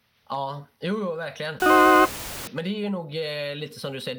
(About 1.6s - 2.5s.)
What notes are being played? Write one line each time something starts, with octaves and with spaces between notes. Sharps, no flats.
D#4 F#4 C5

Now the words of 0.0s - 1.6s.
Ja, jo, jo verkligen.